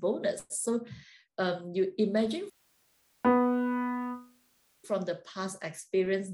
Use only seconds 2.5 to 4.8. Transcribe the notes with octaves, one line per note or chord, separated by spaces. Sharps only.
B3